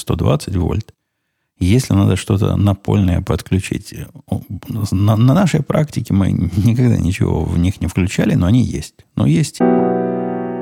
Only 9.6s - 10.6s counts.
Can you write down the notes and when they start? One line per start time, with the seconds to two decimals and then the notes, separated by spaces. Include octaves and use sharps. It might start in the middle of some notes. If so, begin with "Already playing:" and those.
Already playing: B2 F#3 B3 E4 G4
9.78 B2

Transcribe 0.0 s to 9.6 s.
120 вольт. Если надо что-то напольное подключить. На, на нашей практике мы никогда ничего в них не включали, но они есть. Но есть